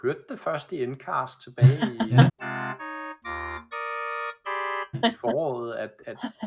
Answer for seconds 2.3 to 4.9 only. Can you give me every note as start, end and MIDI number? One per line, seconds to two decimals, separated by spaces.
2.40 2.71 48
2.40 2.71 56
2.40 2.71 60
2.40 2.71 65
2.40 2.71 78
2.40 2.71 81
2.79 3.11 63
2.79 3.11 73
3.24 3.57 39
3.24 3.57 65
3.24 3.57 86
3.24 3.57 94
3.72 4.29 70
3.72 4.29 74
3.72 4.29 85
3.72 4.29 87
4.46 4.82 67
4.46 4.82 68
4.46 4.82 74
4.46 4.82 83
4.46 4.82 84
4.46 4.82 88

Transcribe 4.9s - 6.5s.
i foråret, at, at,